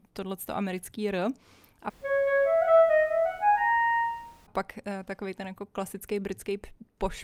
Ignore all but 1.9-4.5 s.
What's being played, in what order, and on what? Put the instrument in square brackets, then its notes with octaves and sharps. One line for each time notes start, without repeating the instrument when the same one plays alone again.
[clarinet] C#5
C#5
E5
F#5
E5
D#5
E5
F#5
G#5
A#5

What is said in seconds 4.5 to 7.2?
pak uh, takový ten jako klasický britský poš